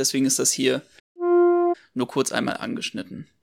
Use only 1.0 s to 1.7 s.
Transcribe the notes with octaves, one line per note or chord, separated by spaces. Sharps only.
F4